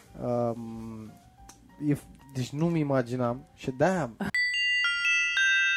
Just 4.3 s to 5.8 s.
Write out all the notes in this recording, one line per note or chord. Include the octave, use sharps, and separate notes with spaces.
B6
F7
F6
E7
G6